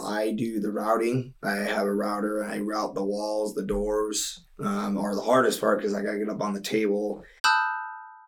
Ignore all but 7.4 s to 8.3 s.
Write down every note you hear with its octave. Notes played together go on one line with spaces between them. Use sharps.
A5 B5 D#6 E6 F#6 G6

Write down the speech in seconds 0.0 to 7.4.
I do the routing. I have a router. I route the walls, the doors, um, are the hardest part because I got to get up on the table